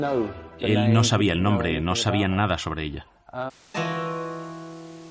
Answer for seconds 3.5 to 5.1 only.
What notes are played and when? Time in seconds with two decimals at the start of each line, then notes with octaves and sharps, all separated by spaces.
3.74 E3 F4 F#4 D5 D#5 A5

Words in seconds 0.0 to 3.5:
Él no sabía el nombre, no sabía nada sobre ella.